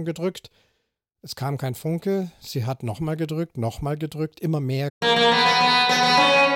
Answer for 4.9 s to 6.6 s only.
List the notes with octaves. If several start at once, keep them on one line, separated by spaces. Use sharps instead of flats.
A#3
A#3
B3
B3
B3
B3
B3
C#4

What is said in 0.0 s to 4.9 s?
gedrückt es kam kein Funke, sie hat nochmal gedrückt, nochmal gedrückt, immer mehr